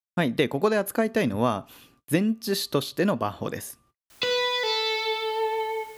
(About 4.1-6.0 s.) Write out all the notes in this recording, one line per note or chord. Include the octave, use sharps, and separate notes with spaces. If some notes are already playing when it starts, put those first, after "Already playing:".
B4
A4